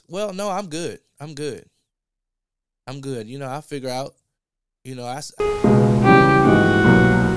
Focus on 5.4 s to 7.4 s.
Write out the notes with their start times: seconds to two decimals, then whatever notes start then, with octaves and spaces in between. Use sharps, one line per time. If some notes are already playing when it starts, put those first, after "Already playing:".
Already playing: G#4
5.64 C#2 B2 G#3
6.04 C#3 E3 G3 G4
6.44 A#1 G#2 E3 G#3 F#4
6.84 C2 B2 F#3 A#3